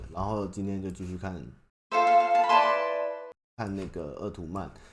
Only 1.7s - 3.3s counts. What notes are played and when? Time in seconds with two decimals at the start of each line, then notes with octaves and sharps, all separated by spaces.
1.92 F4 A4 C5 E5
2.07 F5
2.20 F5
2.35 F5 A5
2.44 B5
2.49 E4 B4 D5 A5 C6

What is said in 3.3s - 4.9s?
看那个《恶图曼》，